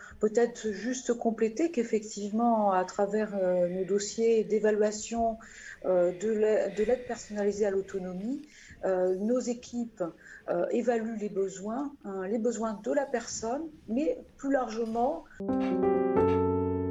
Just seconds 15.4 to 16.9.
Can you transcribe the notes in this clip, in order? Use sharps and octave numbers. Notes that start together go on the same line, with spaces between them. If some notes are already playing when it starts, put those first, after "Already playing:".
Already playing: G3
C4
F#3
G4
C4
F#2 A4